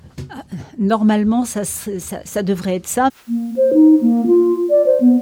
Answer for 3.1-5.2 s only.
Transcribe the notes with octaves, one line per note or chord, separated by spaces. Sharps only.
A#3
C5
D#4
A#3
F4
D5
C5
B3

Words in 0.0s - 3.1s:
Ah, Normalement, ça, ça, devrait être ça.